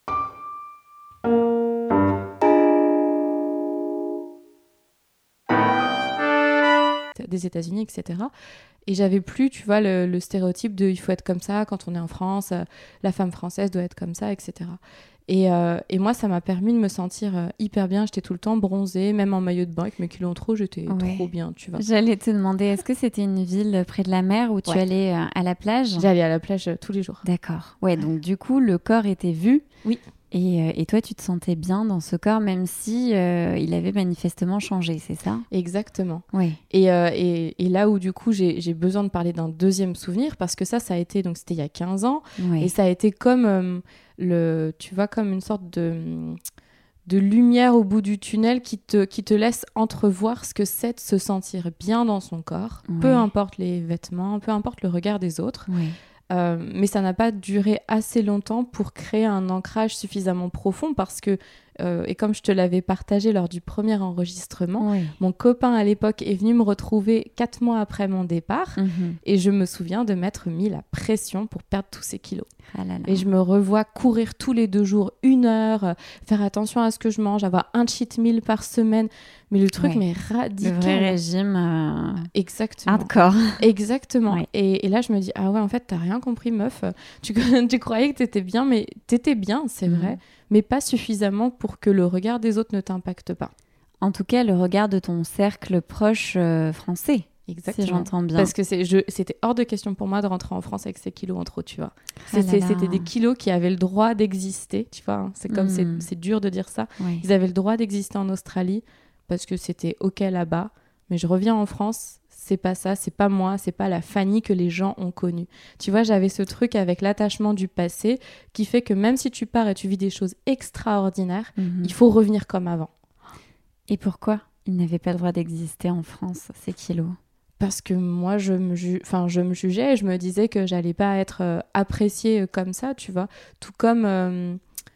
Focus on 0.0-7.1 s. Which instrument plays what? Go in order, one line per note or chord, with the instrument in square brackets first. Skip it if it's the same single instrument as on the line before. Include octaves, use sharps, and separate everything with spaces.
[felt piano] D6
A#3
G2
[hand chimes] D4 F4 G#4 D#5 G#5 A#5
[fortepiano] A2 B3 B5 [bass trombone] D#3 [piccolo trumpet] G5
[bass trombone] C2 [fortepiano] D#6
[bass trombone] D4 [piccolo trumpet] A4
[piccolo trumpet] B5